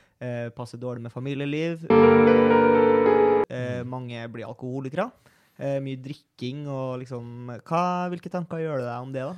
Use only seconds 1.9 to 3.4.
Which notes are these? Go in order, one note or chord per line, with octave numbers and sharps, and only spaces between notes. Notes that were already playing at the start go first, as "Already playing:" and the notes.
Already playing: G2 D3 G3 A#3 A4
A#4
B4
A#4
A4
G#4